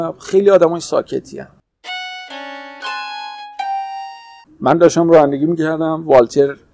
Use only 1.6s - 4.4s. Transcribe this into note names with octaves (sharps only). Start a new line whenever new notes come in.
F#5
C#4 D4
G#5 A5 C6 F#6
G5 A#5